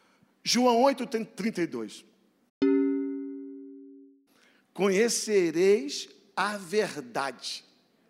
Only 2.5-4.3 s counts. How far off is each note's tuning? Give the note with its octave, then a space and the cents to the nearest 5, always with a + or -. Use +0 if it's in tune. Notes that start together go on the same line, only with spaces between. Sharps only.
C#4 +0 G4 +0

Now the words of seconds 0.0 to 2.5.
João 8, 32.